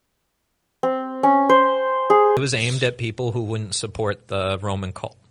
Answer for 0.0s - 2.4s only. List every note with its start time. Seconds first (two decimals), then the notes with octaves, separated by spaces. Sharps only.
0.83 C4
1.23 C#4
1.49 C5
2.10 G#4